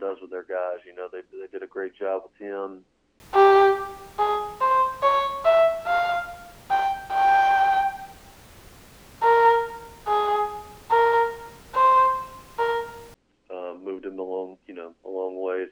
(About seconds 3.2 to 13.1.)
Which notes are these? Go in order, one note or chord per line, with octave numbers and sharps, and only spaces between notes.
G4
G#4
C5
C#5
E5
F5
G5
G5
A#4
G#4
A#4
C5
A#4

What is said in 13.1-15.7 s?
um, moved him along, you know, a long ways.